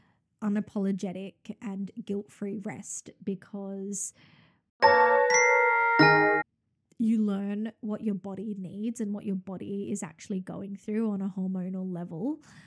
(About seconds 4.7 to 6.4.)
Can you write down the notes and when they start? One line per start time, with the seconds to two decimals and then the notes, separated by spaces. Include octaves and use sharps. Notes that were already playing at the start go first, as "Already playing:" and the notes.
4.83 A#3 B4 C#5 A5 A#6
5.30 A#4 B6 C7
5.99 D#3 G#4 G#5 F6 A#6